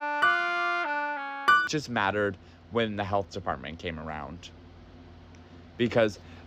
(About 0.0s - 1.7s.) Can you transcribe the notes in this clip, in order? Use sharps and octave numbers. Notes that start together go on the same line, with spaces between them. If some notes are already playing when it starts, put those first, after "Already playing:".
Already playing: D4
F4 D6 F#6
D4
C#4
D6 F#6